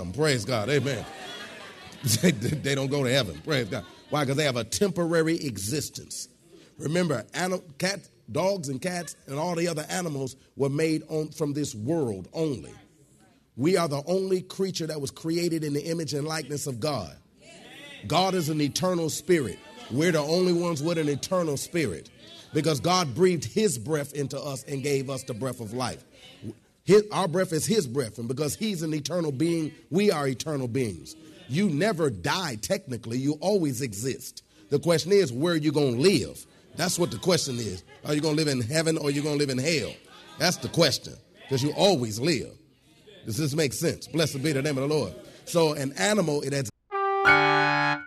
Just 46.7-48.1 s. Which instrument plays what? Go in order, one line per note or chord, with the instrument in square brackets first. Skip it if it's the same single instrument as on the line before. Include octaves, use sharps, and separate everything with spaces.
[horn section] G4
[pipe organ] D3 G#5 [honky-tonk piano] F6 F#6 C#7